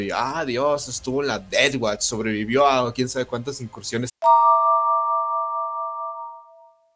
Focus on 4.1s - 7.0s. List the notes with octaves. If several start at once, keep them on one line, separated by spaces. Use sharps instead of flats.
E5 A#5 D6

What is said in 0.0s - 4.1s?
y, ah, Dios, estuvo en la Death Watch, sobrevivió a quién sabe cuántas incursiones